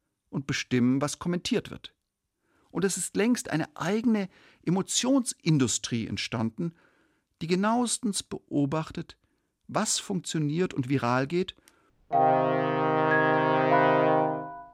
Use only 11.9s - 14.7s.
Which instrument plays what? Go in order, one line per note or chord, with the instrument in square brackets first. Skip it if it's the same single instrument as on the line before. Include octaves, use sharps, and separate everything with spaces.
[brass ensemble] C3 D#3 [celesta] F5 G5
[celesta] G#6
F5 B5 F#6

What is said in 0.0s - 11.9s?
und bestimmen, was kommentiert wird. Und es ist längst eine eigene Emotionsindustrie entstanden, die genauestens beobachtet, was funktioniert und viral geht,